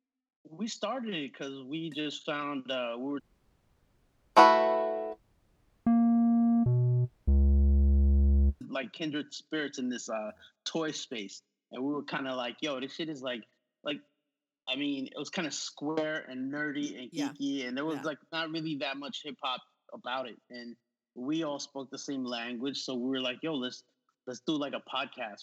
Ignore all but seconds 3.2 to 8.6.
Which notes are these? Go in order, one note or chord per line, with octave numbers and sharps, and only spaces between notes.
A3 E4 F#4 B4
A#3
B2
C#2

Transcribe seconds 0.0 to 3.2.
we started it because we just found uh, we were